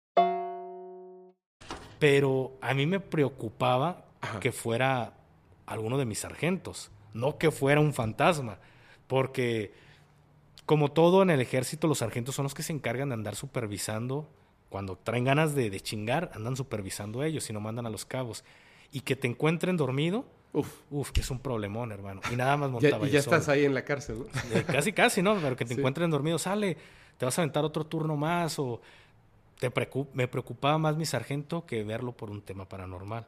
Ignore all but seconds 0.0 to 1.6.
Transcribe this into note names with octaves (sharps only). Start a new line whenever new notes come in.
F#3 F#4 F5